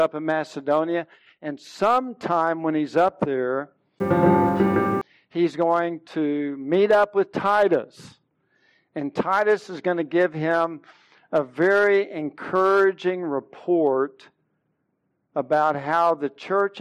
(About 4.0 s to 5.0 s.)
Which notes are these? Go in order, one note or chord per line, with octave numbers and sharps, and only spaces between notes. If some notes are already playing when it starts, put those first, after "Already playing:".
Already playing: F3 G3
F3
F3
G3
G3
G3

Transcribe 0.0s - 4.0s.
up in Macedonia. And sometime when he's up there,